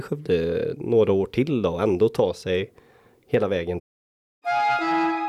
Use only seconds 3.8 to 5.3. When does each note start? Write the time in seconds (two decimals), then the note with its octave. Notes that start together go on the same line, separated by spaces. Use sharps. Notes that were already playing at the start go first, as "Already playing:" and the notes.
4.45 F5 G#5 D#6
4.80 E4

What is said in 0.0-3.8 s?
i Skövde några år till då och ändå ta sig hela vägen